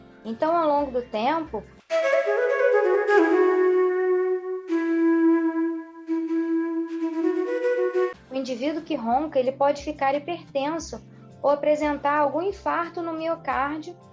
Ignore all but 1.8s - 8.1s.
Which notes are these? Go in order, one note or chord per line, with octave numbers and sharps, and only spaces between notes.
E5
C#5
E5
G#4
B4
C#5
B4
G#4
F#4
G#4
G#4
E4
F#4
E4
E4
E4
E4
E4
F#4
F#4
B4
B4
F#4
F#4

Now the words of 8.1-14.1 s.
o indivíduo que ronca ele pode ficar hipertenso ou apresentar algum infarto no miocárdio